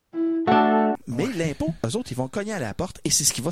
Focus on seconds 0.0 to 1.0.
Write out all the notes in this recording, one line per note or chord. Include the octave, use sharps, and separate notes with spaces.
E4
A3 D4 F#4 A4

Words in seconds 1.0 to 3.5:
Mais l'impôt, eux autres, ils vont cogner à la porte et c'est ce qui va